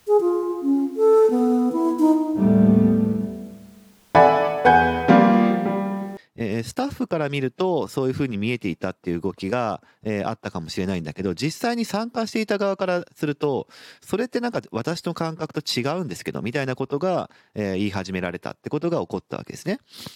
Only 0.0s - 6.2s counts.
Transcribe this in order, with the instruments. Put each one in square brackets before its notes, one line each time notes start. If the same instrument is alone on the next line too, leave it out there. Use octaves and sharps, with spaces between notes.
[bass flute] G#4
F4
C#4
A4
B3
E4
D#4
[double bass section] D#2 A2 G3 A3 B3
[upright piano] A4 D5 E5 F#5 G#5 B5
E2 B4 F#5 G#5 G6
F3 G3 A#3 F4
G3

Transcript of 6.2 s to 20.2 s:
えー、スタッフから見るとそういうふうに見えていたっていう動きが、えー、あったかもしれないんだけど、実際に参加していた側からすると、それってなんか私の感覚と違うんですけど、みたいなことが、えー、言い始められたってことが起こったわけですね。